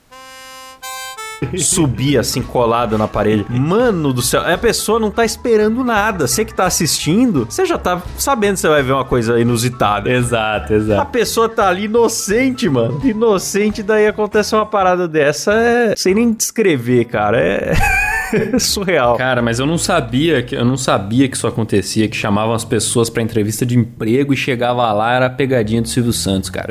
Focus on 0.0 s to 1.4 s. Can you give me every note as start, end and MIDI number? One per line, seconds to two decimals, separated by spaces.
0.12 0.73 60
0.83 1.12 72
0.83 1.12 79
1.17 1.37 69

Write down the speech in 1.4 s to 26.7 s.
Subir, assim, colada na parede. Mano do céu, a pessoa não tá esperando nada. Você que tá assistindo, você já tá sabendo que você vai ver uma coisa inusitada. Exato, A exato. pessoa tá ali inocente, mano. Inocente, daí acontece uma parada dessa, é. Sem nem descrever, cara. É. surreal. Cara, mas eu não sabia que eu não sabia que isso acontecia, que chamavam as pessoas pra entrevista de emprego e chegava lá era a pegadinha do Silvio Santos, cara.